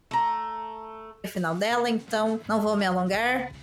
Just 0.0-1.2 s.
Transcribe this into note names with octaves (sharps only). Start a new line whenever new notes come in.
A3 A#5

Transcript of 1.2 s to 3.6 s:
o final dela, então não vou me alongar.